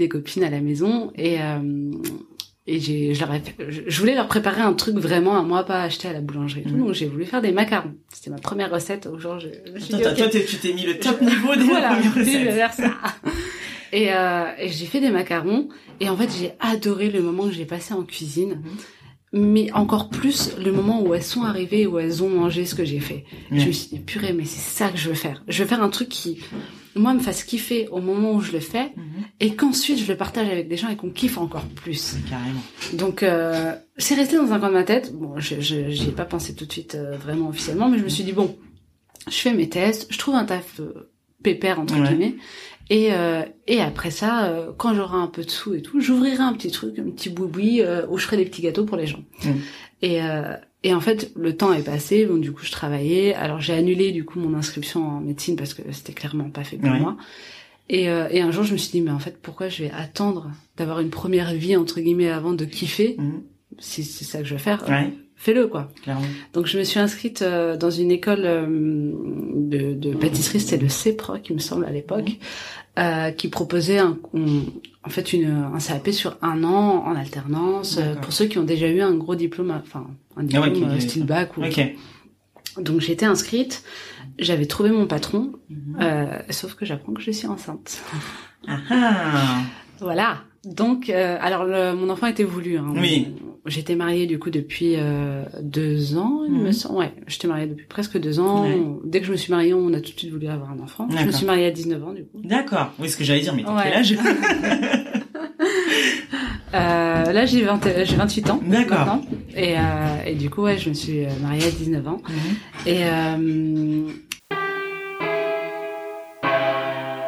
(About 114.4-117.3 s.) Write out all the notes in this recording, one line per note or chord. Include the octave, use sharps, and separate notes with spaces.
G4
E4 G#4
C3 E4